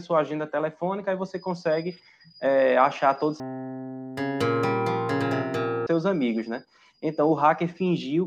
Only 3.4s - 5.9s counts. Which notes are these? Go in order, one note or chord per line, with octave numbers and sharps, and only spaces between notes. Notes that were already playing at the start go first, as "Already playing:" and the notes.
Already playing: C3
C#3
A#2
G3
F3
C#3
A#2
C3
A#2